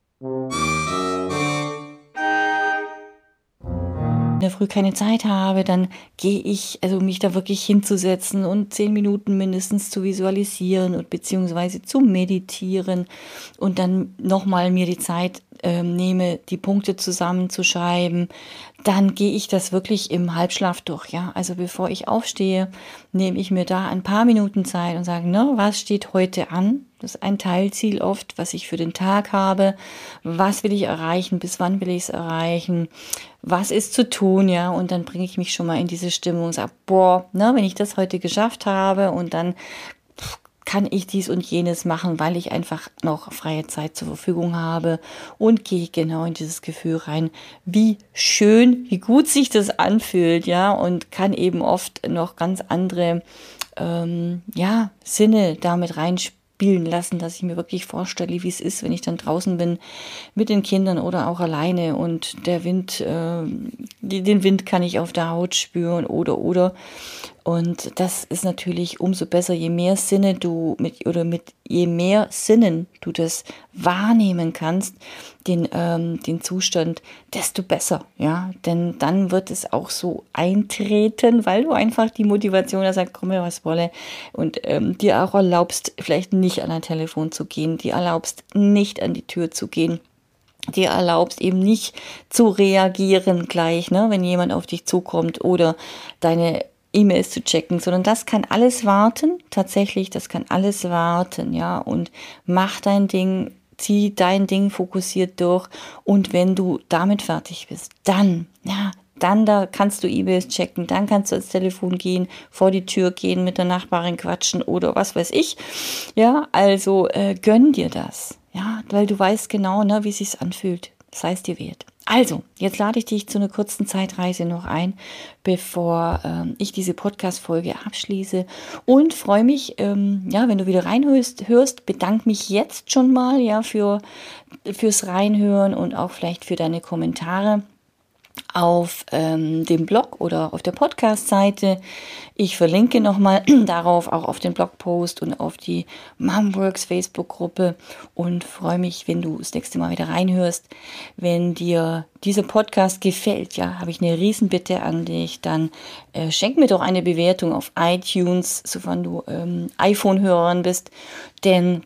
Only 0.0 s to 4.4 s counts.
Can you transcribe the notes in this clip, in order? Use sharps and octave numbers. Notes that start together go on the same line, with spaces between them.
C3
D#2 F3 D6
F#2 D#5 E5
D3 C4 C#6 D6
D#4 G#4 G5
B1 F2
A#2 D#3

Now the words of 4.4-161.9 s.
der Früh keine Zeit habe, dann gehe ich, also mich da wirklich hinzusetzen und zehn Minuten mindestens zu visualisieren und beziehungsweise zu meditieren und dann nochmal mir die Zeit äh, nehme, die Punkte zusammenzuschreiben, dann gehe ich das wirklich im Halbschlaf durch. Ja, also bevor ich aufstehe, nehme ich mir da ein paar Minuten Zeit und sage, ne, was steht heute an? Das ist ein Teilziel oft, was ich für den Tag habe. Was will ich erreichen? Bis wann will ich es erreichen? Was ist zu tun? Ja, und dann bringe ich mich schon mal in diese Stimmung und sage, boah, ne, wenn ich das heute geschafft habe und dann kann ich dies und jenes machen, weil ich einfach noch freie Zeit zur Verfügung habe und gehe genau in dieses Gefühl rein, wie schön, wie gut sich das anfühlt, ja, und kann eben oft noch ganz andere ähm, ja, Sinne damit reinspielen spielen lassen, dass ich mir wirklich vorstelle, wie es ist, wenn ich dann draußen bin mit den Kindern oder auch alleine und der Wind, äh, den Wind kann ich auf der Haut spüren oder oder und das ist natürlich umso besser, je mehr Sinne du mit oder mit je mehr Sinnen du das wahrnehmen kannst, den, ähm, den Zustand, desto besser, ja. Denn dann wird es auch so eintreten, weil du einfach die Motivation hast, sagt, komm was wolle, und ähm, dir auch erlaubst, vielleicht nicht an ein Telefon zu gehen, dir erlaubst, nicht an die Tür zu gehen dir erlaubst, eben nicht zu reagieren gleich, ne, wenn jemand auf dich zukommt oder deine E-Mails zu checken, sondern das kann alles warten, tatsächlich, das kann alles warten, ja, und mach dein Ding, zieh dein Ding fokussiert durch und wenn du damit fertig bist, dann, ja, dann da kannst du E-Mails checken, dann kannst du ans Telefon gehen, vor die Tür gehen, mit der Nachbarin quatschen oder was weiß ich. Ja, also äh, gönn dir das. Ja, weil du weißt genau, ne, wie es sich anfühlt. Das heißt dir wert. Also, jetzt lade ich dich zu einer kurzen Zeitreise noch ein, bevor ähm, ich diese Podcast-Folge abschließe und freue mich, ähm, ja, wenn du wieder reinhörst, hörst, bedanke mich jetzt schon mal, ja, für, fürs Reinhören und auch vielleicht für deine Kommentare auf ähm, dem Blog oder auf der Podcast-Seite. Ich verlinke nochmal darauf, auch auf den Blogpost und auf die Momworks Facebook-Gruppe und freue mich, wenn du das nächste Mal wieder reinhörst. Wenn dir dieser Podcast gefällt, ja, habe ich eine Riesenbitte an dich, dann äh, schenk mir doch eine Bewertung auf iTunes, sofern du ähm, iPhone-Hörerin bist, denn